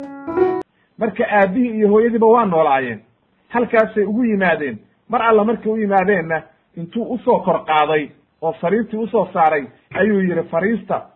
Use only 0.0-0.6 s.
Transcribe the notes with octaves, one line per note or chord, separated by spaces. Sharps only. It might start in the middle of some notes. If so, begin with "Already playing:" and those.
Already playing: C#4
E4
F#4
E4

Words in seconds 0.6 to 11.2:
Marka aabihii iyo hooyadiiba waa noolaayeen halkaasay ugu yimaadeen. Mar alla markay u yimaadeenna intuu u soo kor qaaday oo sariirtii u soo saaray ayuu yidhi fariista